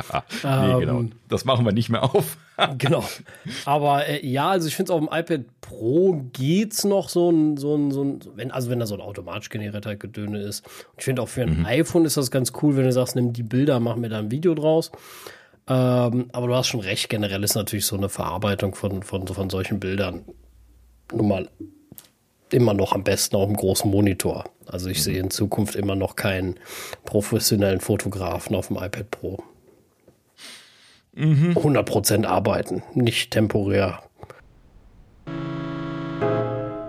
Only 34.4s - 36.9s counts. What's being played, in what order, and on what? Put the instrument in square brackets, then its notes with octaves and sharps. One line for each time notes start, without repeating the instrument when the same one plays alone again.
[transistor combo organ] C#3 E3
[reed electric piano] A#2 D#4 C5 [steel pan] G#4 [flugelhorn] E5